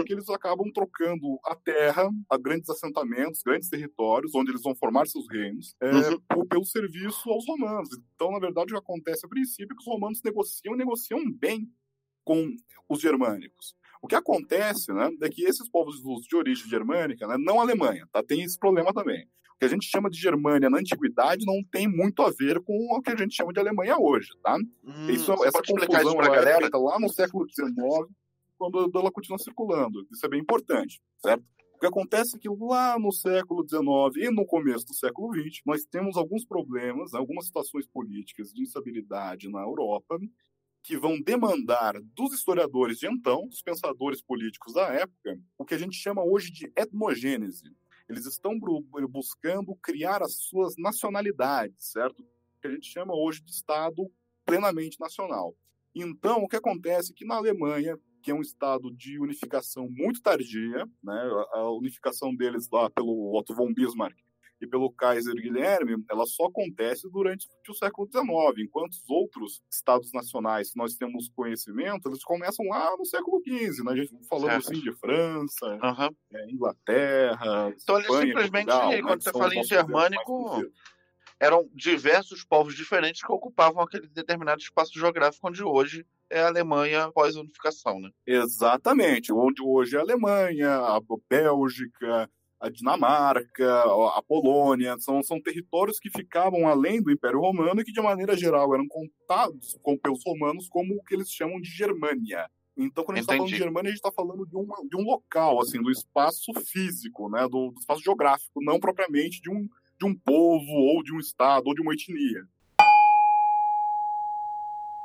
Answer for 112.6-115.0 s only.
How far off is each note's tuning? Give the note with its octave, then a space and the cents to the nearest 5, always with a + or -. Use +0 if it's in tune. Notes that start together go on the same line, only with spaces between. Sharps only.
G#5 +10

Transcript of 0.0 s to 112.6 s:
é que eles acabam trocando a terra a grandes assentamentos, grandes territórios, onde eles vão formar seus reinos, é, uhum. pelo serviço aos romanos. Então, na verdade, o que acontece a princípio é que os romanos negociam e negociam bem com os germânicos. O que acontece, né, é que esses povos de origem germânica, né, não Alemanha, tá, tem esse problema também. O que a gente chama de Germânia na antiguidade não tem muito a ver com o que a gente chama de Alemanha hoje, tá? Hum, Isso, essa confusão ela é feita lá no século XIX quando ela continua circulando. Isso é bem importante, certo? O que acontece é que lá no século XIX e no começo do século XX, nós temos alguns problemas, algumas situações políticas de instabilidade na Europa, que vão demandar dos historiadores de então, dos pensadores políticos da época, o que a gente chama hoje de etnogênese. Eles estão buscando criar as suas nacionalidades, certo? O que a gente chama hoje de Estado plenamente nacional. Então, o que acontece é que na Alemanha, que é um estado de unificação muito tardia, né? A unificação deles lá pelo Otto von Bismarck e pelo Kaiser Guilherme, ela só acontece durante o século XIX, enquanto os outros estados nacionais que nós temos conhecimento, eles começam lá no século XV, né? A gente falando certo. assim de França, uhum. é, Inglaterra, Então Espanha, eles simplesmente, Portugal, né, quando você fala em germânico, eram diversos povos diferentes que ocupavam aquele determinado espaço geográfico onde hoje é a Alemanha pós-unificação, né? Exatamente. Onde hoje é a Alemanha, a Bélgica, a Dinamarca, a Polônia, são, são territórios que ficavam além do Império Romano e que, de maneira geral, eram contados com, pelos romanos como o que eles chamam de Germânia. Então, quando a gente está falando de Germânia, a gente está falando de, uma, de um local, assim, do espaço físico, né, do, do espaço geográfico, não propriamente de um, de um povo, ou de um estado, ou de uma etnia.